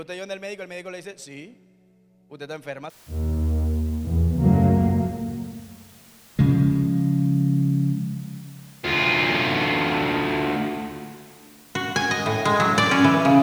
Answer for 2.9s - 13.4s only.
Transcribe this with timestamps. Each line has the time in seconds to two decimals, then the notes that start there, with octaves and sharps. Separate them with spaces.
3.10 D#2
4.03 E2
4.37 F#1 C#2 A2 F#3 A3 A#3
6.39 C#3 F3 G#3
8.84 D2 F4
11.75 F#4
11.96 G#5
12.11 D#5
12.26 A2
12.45 G#3
12.60 F#3
12.78 D5
12.91 C#4
13.04 E3
13.25 C#3